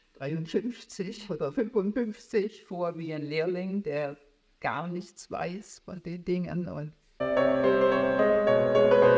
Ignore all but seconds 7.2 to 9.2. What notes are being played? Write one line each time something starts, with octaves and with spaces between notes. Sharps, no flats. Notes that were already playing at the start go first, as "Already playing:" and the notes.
Already playing: C3 D5
C3 C#5
G3 C5
C5
C3 C#5
G#3 D#5
B2 C#5
G#3 C#5
B4
B2 C5